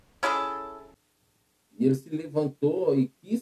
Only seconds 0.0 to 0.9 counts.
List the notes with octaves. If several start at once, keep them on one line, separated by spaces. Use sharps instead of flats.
C#4 E4 G#4 A4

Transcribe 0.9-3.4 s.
E ele se levantou e quis